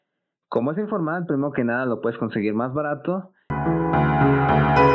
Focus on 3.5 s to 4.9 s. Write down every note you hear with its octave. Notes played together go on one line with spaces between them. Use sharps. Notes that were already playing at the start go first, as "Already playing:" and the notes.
Already playing: D2 C#3 B4
E3
D2
C#3
D2
C#3 B4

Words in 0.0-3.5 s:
como es informal, primero que nada lo puedes conseguir más barato.